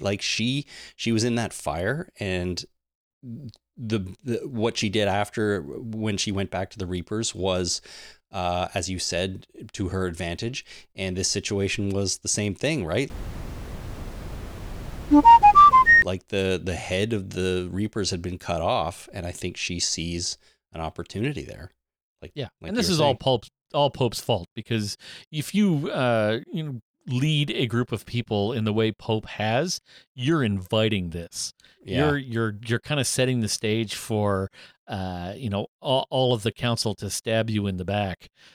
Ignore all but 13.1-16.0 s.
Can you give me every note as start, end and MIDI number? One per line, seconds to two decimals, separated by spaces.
15.11 15.19 62
15.24 15.36 82
15.43 15.50 80
15.55 15.68 86
15.72 15.81 84
15.86 16.00 94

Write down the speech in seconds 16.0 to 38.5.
Like the the head of the Reapers had been cut off and I think she sees an opportunity there. Like Yeah, like and this is all saying. Pope's all Pope's fault because if you uh you know lead a group of people in the way Pope has, you're inviting this. yeah. You're you're you're kind of setting the stage for uh you know all, all of the council to stab you in the back,